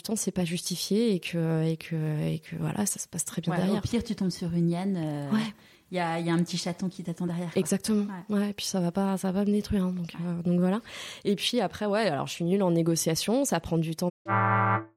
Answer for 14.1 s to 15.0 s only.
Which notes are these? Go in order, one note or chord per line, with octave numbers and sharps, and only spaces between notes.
A2 G3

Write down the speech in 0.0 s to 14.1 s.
temps c'est pas justifié et que et que et que voilà ça se passe très bien derrière. Au pire tu tombes sur une hyène. Euh, ouais. Il y a, y a un petit chaton qui t'attend derrière. Exactement. Ouais. Et puis ça va pas, ça va me détruire. Hein, donc donc voilà. Et puis après ouais, alors je suis nulle en négociation, ça prend du temps